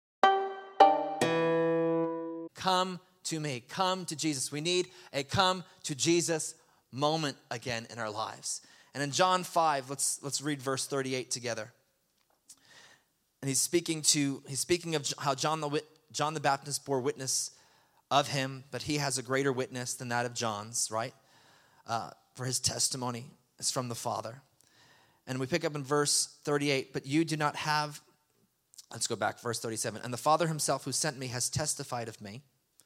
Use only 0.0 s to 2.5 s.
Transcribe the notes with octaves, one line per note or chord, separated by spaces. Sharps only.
G4
D#3 D4 G5
E3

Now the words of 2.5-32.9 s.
Come to me. Come to Jesus. We need a come to Jesus moment again in our lives. And in John 5, let's, let's read verse 38 together. And he's speaking to, he's speaking of how John the, John the Baptist bore witness of him, but he has a greater witness than that of John's, right? Uh, for his testimony is from the Father. And we pick up in verse 38, but you do not have, let's go back, verse 37. And the Father himself who sent me has testified of me,